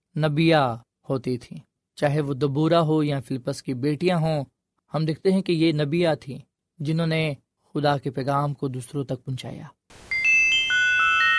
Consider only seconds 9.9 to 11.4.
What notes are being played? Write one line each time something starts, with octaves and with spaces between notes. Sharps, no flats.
C7
E7
G7
F#6
E6
A#6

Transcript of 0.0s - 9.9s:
نبیا ہوتی تھیں۔ چاہے وہ دبورا ہو یا فلپس کی بیٹیاں ہوں، ہم دیکھتے ہیں کہ یہ نبیا تھیں جنہوں نے خدا کے پیغام کو دوسروں تک پہنچایا۔